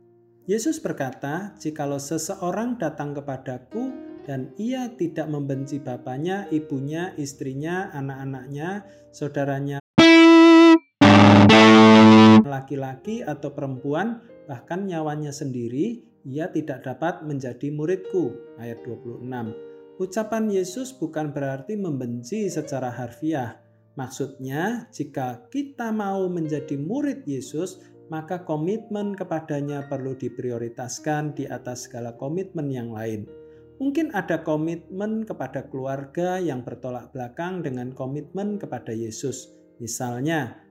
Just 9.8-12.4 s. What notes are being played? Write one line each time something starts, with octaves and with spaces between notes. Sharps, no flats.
E4
G#2 D4
A3 E4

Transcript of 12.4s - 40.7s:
laki-laki atau perempuan, bahkan nyawanya sendiri, ia tidak dapat menjadi muridku. Ayat 26. Ucapan Yesus bukan berarti membenci secara harfiah. Maksudnya, jika kita mau menjadi murid Yesus, maka komitmen kepadanya perlu diprioritaskan di atas segala komitmen yang lain. Mungkin ada komitmen kepada keluarga yang bertolak belakang dengan komitmen kepada Yesus. Misalnya,